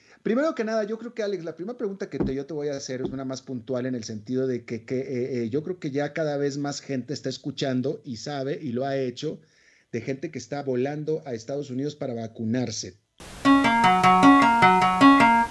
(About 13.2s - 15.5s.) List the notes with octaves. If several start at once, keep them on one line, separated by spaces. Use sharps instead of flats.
C#4
A#3
F#3
F#3
C#4
A#3
F#3
F#3
C#4
A#3